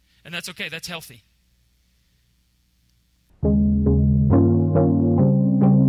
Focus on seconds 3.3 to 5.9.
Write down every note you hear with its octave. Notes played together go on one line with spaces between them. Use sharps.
D#2 C#3 G#3
D#2 C#3 G#3
G2 D#3 A#3 C#4 F4
G2 D#3 A#3 C#4 F4
C#3 G3 C4
C#3 G3 C4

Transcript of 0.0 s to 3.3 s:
And that's okay, that's healthy.